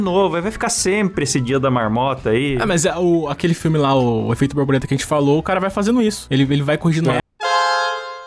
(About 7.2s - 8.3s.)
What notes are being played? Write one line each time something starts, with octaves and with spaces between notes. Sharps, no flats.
G#4 A4 C5 F5 G#5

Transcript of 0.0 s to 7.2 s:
novo. Aí vai ficar sempre esse dia da marmota aí. É, mas é, o, aquele filme lá, o, o Efeito Borboleta que a gente falou, o cara vai fazendo isso. Ele, ele vai corrigindo a É.